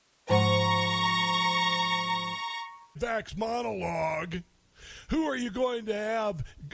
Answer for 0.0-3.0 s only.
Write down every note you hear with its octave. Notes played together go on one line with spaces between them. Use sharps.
G#2 F3 F#5 A#5 C#6 A#6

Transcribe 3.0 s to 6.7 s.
vax monologue. Who are you going to have